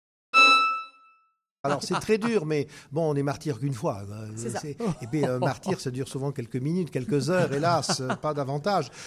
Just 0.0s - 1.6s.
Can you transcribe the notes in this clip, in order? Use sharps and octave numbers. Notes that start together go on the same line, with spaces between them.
E6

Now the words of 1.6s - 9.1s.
Alors, c'est très dur, mais bon, on est martyr qu'une fois. C'est ça. Et puis, un martyr, ça dure souvent quelques minutes, quelques heures, hélas, euh, pas davantage.